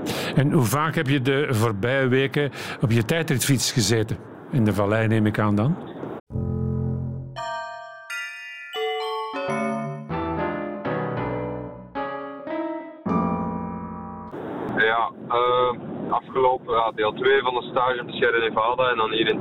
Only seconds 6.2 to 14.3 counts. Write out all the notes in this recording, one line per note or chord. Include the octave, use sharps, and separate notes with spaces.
F1
E5 F5 A#5 D6 G6
F6 A6 B6 D7 D#7 F7
A4 F#5 F#7
A5 C#6 G7
C#4 G4 C#5
D3 A3 C#7
E2 E3 G4 A5
G#3 D4 F4
B2 D#3 G3 B3 C#4
B1 D4 B4
C#4 G#4 D5
D#4 E4
A1 F2 G#3 A#3 D6